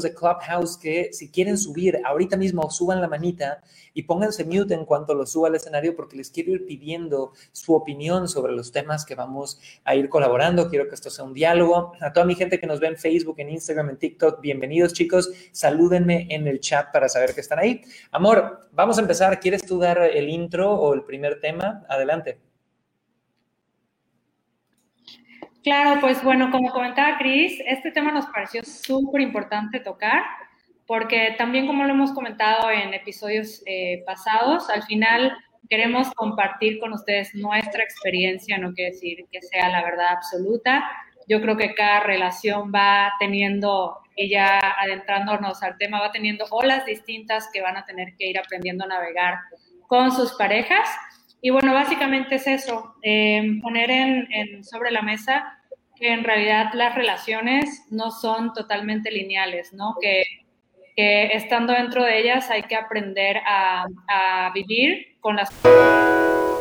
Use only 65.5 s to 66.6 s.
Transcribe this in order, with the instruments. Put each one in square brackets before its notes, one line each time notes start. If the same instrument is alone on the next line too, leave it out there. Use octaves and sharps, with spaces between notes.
[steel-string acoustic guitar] E4 F#4 G#4 B4 C#5 D#5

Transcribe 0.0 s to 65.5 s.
de Clubhouse, que si quieren subir ahorita mismo, suban la manita y pónganse mute en cuanto lo suba al escenario, porque les quiero ir pidiendo su opinión sobre los temas que vamos a ir colaborando. Quiero que esto sea un diálogo. A toda mi gente que nos ve en Facebook, en Instagram, en TikTok, bienvenidos, chicos. Salúdenme en el chat para saber que están ahí. Amor, vamos a empezar. ¿Quieres tú dar el intro o el primer tema? Adelante. Claro, pues bueno, como comentaba Cris, este tema nos pareció súper importante tocar, porque también como lo hemos comentado en episodios eh, pasados, al final queremos compartir con ustedes nuestra experiencia, no quiere decir que sea la verdad absoluta. Yo creo que cada relación va teniendo, y ya adentrándonos al tema, va teniendo olas distintas que van a tener que ir aprendiendo a navegar con sus parejas. Y bueno, básicamente es eso, eh, poner en, sobre la mesa que en realidad las relaciones no son totalmente lineales, ¿no? Que, estando dentro de ellas hay que aprender a, vivir con las